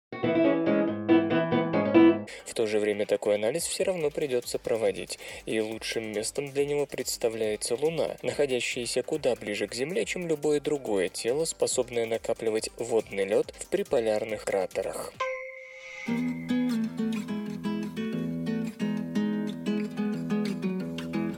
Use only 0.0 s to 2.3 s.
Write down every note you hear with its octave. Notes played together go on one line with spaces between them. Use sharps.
F#4
E3 B3 E4
E4
E3 G#3 C#4
G#2 G#3 C#4
G#2
E3 B3 E4
E3 B3 E4
G#2 B3 E4
G#2 G#3 C#4
C#4
E3 B3 E4